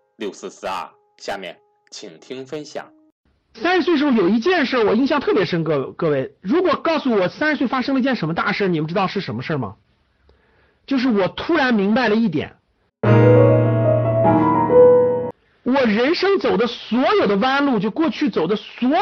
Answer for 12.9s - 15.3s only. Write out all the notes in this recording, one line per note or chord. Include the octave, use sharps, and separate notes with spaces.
A#2 G#3 D#4 A#4
B4
C#5
D#5
E5
D#5
E5
D#3 F#3 A#3 E4 A#4 G#5
B5
A#5
B4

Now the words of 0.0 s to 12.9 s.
六四四二。下面请听分享。三十岁时候有一件事我印象特别深，各各位，如果告诉我三十岁发生了一件什么大事，你们知道是什么事吗？就是我突然明白了一点，